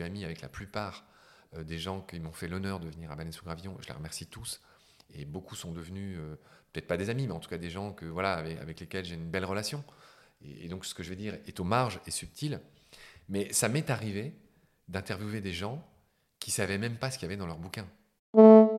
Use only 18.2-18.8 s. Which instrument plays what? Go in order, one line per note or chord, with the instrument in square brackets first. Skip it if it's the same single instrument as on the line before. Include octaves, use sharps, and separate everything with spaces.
[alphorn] A3